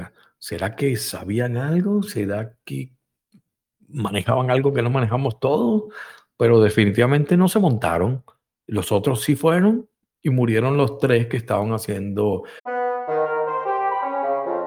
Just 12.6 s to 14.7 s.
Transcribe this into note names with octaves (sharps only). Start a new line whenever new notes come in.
B3
D#3
A#4
C5
G4
B5
C#4
C#3
F2